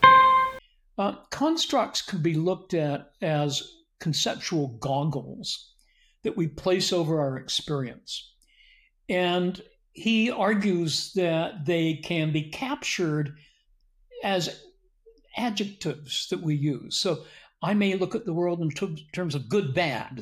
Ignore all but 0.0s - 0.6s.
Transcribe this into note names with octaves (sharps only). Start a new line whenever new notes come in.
C5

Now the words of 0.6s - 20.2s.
Uh, constructs can be looked at as conceptual goggles that we place over our experience. And he argues that they can be captured as adjectives that we use. So I may look at the world in t- terms of good bad.